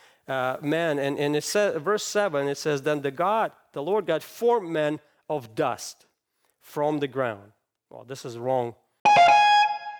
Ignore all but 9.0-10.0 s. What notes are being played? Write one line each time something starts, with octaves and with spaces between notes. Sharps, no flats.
G#5
F5
G#5